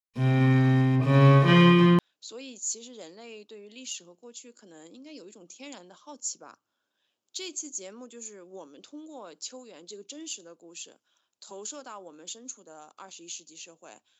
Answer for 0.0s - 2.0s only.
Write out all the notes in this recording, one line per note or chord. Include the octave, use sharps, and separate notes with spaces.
C3
C#3
F3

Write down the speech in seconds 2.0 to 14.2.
所以其实人类对于历史和过去可能应该有一种天然的好奇吧。这期节目就是我们通过秋园这个真实的故事，投射到我们身处的二十一世纪社会，